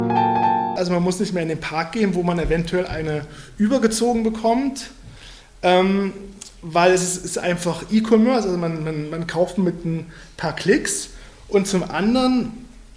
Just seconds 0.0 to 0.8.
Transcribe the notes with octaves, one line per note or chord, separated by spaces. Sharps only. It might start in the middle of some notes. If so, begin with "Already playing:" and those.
Already playing: A#2 F#3 A#3
G#5
G5 A5
G#5
G5 A5